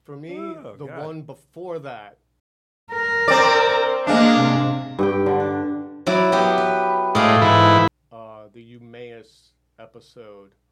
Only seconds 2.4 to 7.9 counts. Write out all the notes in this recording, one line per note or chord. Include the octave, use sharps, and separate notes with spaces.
A#4
C4 D5
G#3 A#3 D4 F5
C3
G2 G4 G5
D3
D4
F#3 E4 D5
F#3 B3 G4
B4
A2 G#3 A4 D5 F5
G#2 E3 E4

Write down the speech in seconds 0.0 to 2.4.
For me, Oh, the God. one before that,